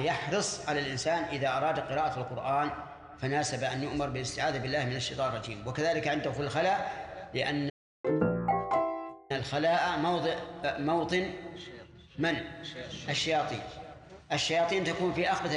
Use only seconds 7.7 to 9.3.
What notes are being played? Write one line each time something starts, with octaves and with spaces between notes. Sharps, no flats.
D#3 F#4 A4 C5
A#1 B4
G4 F5 G5
E4 E5 F#5 G5 C6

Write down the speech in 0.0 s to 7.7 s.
يحرص على الإنسان إذا أراد قراءة القرآن فناسب أن يؤمر بالاستعاذة بالله من الشيطان الرجيم. وكذلك عنده في الخلاء لأن